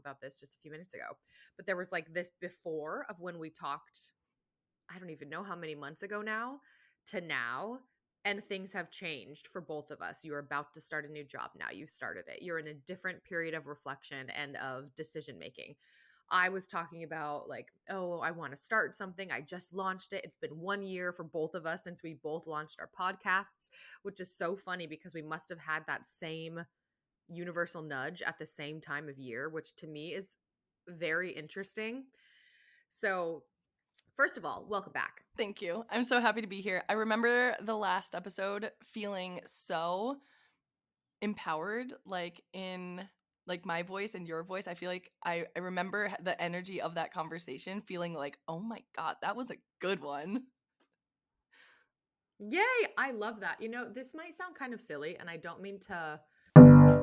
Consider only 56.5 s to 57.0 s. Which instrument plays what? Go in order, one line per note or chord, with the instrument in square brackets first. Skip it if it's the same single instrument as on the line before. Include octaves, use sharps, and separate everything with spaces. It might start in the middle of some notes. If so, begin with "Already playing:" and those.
[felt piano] G1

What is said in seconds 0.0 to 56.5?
about this just a few minutes ago, but there was like this before of when we talked, I don't even know how many months ago now to now and things have changed for both of us. You're about to start a new job now. You started it. You're in a different period of reflection and of decision making. I was talking about like, oh, I want to start something. I just launched it. It's been one year for both of us since we both launched our podcasts, which is so funny because we must have had that same universal nudge at the same time of year, which to me is very interesting. So First of all, welcome back. Thank you. I'm so happy to be here. I remember the last episode feeling so empowered, like in like my voice and your voice. I feel like I, I remember the energy of that conversation feeling like, oh my God, that was a good one. Yay. I love that. You know, this might sound kind of silly, and I don't mean to